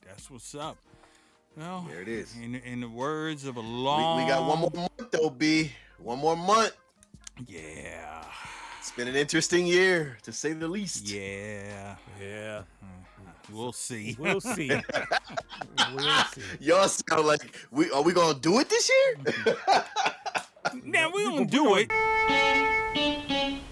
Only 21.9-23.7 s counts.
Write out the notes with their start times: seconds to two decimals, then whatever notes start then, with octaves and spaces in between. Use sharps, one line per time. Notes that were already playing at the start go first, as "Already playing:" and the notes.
Already playing: A4
22.29 C#4
22.96 D4
23.30 C#4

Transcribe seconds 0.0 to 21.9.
That's what's up. Well, There it is. In, in the words of a we, long. we got one more month though, B. One more month. Yeah. It's been an interesting year, to say the least. Yeah. Yeah. Mm-hmm. We'll see. We'll see. we'll see. Y'all sound like we are we gonna do it this year? Now we We don't do it.